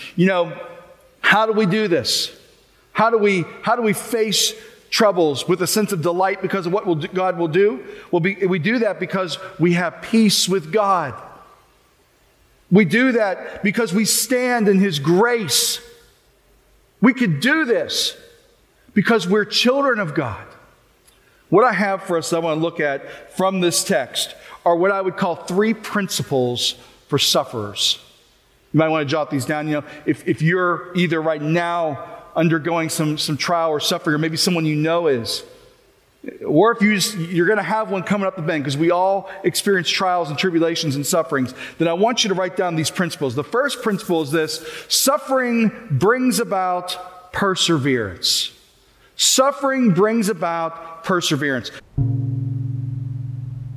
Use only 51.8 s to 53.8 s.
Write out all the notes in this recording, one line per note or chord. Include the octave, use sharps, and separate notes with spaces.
A#2 C#3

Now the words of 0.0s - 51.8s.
You know, how do we do this? How do we, how do we face troubles with a sense of delight because of what will, God will do? Well, be, we do that because we have peace with God. We do that because we stand in His grace. We could do this because we're children of God. What I have for us, I want to look at from this text are what I would call three principles for sufferers. You might want to jot these down. You know, if, if you're either right now undergoing some, some trial or suffering, or maybe someone you know is, or if you you're going to have one coming up the bank, because we all experience trials and tribulations and sufferings, then I want you to write down these principles. The first principle is this suffering brings about perseverance. Suffering brings about perseverance.